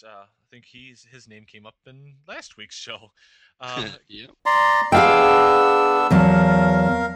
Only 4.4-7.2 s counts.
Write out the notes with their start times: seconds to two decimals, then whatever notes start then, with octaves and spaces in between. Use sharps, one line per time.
4.46 D5 A#5 C6
4.92 B3 D4 G#4 F5 G5 E6
6.11 E2 F#3 A#4 F5 A5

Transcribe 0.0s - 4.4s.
Uh, I think he's his name came up in last week's show. Um, yep.